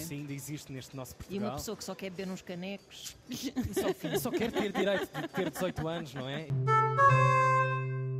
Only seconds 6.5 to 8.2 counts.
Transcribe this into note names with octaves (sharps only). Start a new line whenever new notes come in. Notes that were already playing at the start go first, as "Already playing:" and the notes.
Already playing: C3
A4
B2 C#5
C3 C5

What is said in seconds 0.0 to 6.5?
E isso ainda existe neste nosso Portugal. E uma pessoa que só quer beber uns canecos só, só quer ter direito de ter 18 anos, não é?